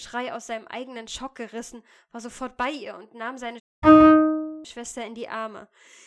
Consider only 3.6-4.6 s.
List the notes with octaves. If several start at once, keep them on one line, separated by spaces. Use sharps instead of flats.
D#4